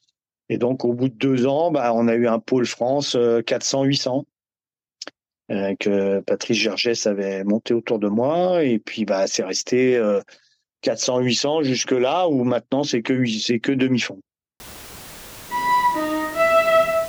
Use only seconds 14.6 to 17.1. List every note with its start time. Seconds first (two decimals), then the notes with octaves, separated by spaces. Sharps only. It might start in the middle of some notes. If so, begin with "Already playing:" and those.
15.52 B5
15.94 D#4
16.35 E5